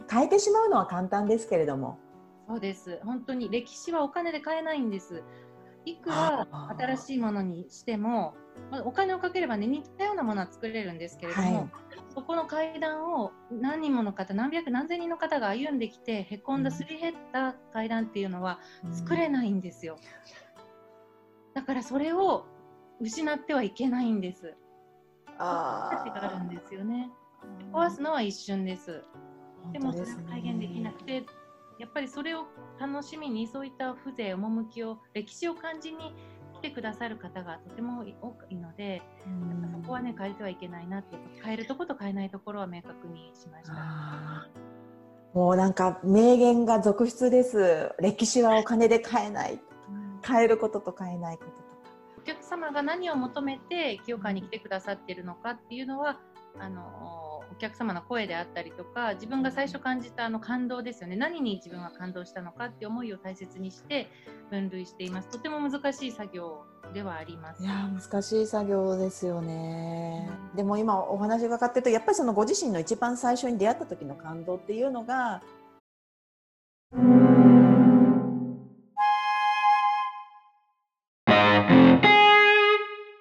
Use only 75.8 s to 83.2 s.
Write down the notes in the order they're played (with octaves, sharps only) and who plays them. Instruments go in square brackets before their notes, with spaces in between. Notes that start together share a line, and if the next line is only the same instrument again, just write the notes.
[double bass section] C3 F3 G3 G#3 B3 C4
[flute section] G#5 C6
[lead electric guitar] G#2 D#5
F2 C3
G#4